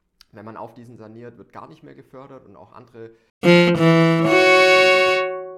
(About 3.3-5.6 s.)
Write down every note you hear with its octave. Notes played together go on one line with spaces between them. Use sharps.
F3
E3
F#4 C#5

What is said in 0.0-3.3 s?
wenn man auf diesen saniert, wird gar nicht mehr gefördert und auch andere